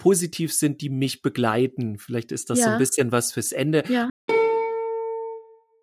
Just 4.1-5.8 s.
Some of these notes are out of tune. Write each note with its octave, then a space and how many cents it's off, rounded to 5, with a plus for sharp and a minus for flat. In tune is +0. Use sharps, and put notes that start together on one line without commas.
A4 +45